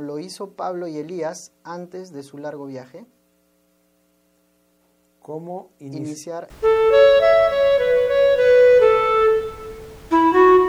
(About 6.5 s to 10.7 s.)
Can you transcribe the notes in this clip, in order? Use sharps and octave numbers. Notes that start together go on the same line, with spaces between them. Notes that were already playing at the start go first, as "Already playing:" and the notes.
A4
C#5
E5
C#5
B4
C#5
B4
A4
E4
F#4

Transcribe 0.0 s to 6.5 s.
lo hizo Pablo y Elías antes de su largo viaje? ¿Cómo iniciar